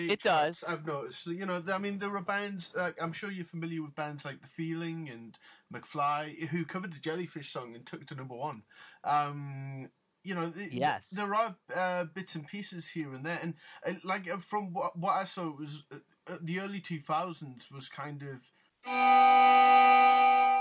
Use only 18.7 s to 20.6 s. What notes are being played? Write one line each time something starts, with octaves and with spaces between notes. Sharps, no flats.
B3 G5